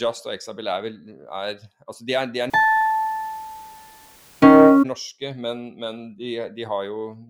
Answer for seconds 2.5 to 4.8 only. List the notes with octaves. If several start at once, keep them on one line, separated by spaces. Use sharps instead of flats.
A5
D#3 C#4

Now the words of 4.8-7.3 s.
norske, men, men de, de, har jo,